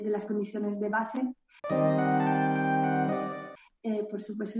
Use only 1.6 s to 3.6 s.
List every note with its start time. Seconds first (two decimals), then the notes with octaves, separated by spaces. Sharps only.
1.64 D5
1.70 D#3 G3 C4 D#5
1.98 F#5
2.20 A5
2.27 G5
2.56 G5
2.84 F#5
3.09 D#5
3.12 D5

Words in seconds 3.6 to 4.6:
eh, por supuesto,